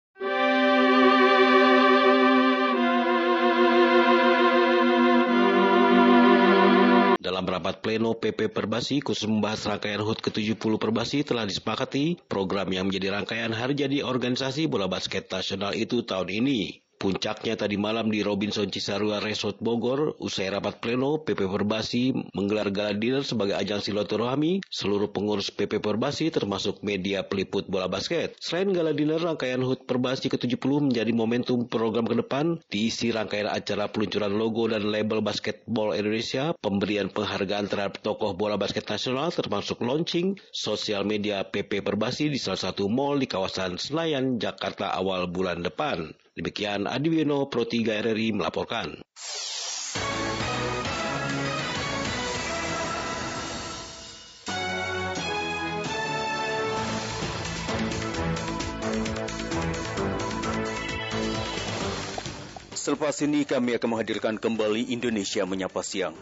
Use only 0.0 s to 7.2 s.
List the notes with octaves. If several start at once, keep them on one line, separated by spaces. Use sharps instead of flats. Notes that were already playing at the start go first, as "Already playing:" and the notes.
C4 G4 D5
B3 F4 C5
G3 B3 F4